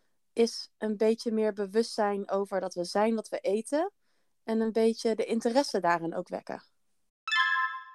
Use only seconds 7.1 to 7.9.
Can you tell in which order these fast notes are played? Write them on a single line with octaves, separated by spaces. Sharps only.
E6 A6 C6 G#6